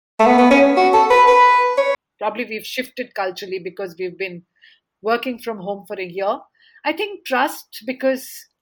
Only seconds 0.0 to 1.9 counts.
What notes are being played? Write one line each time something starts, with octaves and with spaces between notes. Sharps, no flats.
A3
B3
B3
C#4
F#4
A4
B4
B4
C#5